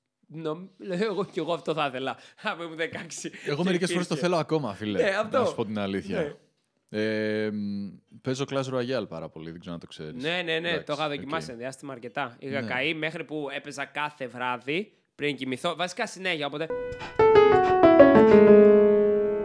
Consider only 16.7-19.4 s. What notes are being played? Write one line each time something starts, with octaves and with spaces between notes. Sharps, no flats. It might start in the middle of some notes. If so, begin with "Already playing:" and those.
Already playing: B4
A4
G#4
F#4
F#4
E4
C#4
A3
G#3
G#3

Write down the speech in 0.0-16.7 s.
Νομ... Λέω εγώ κι εγώ αυτό θα ήθελα. Αν ήμουν 16. Εγώ και μερικές φορές το υπήρχε. θέλω ακόμα, φίλε. Ναι, αυτό. Να σου πω την αλήθεια. Ναι. Ε, μ, παίζω Clash Royale πάρα πολύ, δεν ξέρω αν το ξέρεις. Ναι, ναι, ναι, το είχα δοκιμάσει ένα διάστημα αρκετά. Είχα Ναι. καεί μέχρι που έπαιζα κάθε βράδυ πριν κοιμηθώ. Βασικά συνέχεια. Οπότε...